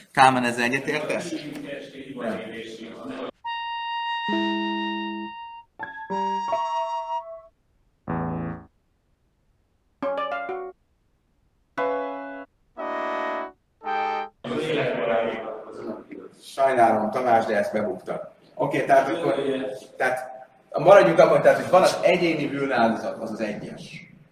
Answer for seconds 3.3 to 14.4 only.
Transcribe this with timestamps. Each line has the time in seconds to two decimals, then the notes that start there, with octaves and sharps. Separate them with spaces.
3.44 A#5
4.28 G#3 E4
5.79 A5 G#6
6.10 G3 A#5
6.48 E5 C#6
8.07 A1 E2
10.03 C#4
10.18 D5
10.32 F5
10.49 F#4
11.77 C#4 B4 E5 F5
12.78 A3 A#3 D4 E4 F#4 D#5
13.84 G#3 D#4 G4 A4 G5